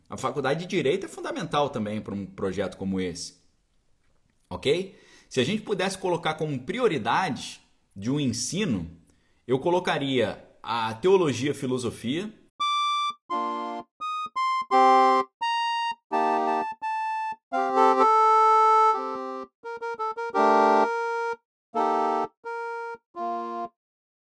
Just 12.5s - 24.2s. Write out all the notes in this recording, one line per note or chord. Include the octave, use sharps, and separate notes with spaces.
D6
A#3 D4 F4 C6
D#6
C6
C4 G4 C6
A#5
A#3 D#4 G4 A5
A5
A5
C4 G4 F5
A4
A4
C4 G4
A#4
A#4
A4
A#4
A3 D4 G4 A#4
A#3 D#4 G4 A4
A#4
A#3 F4